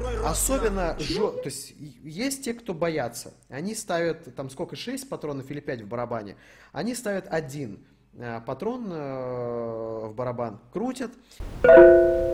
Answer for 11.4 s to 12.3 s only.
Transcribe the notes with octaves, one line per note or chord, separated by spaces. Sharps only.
F4 B4 C5 E5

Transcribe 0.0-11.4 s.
особенно, жё- то есть есть те, кто боятся. Они ставят, там сколько, 6 патронов или 5 в барабане. Они ставят один э, патрон э, в барабан, крутят,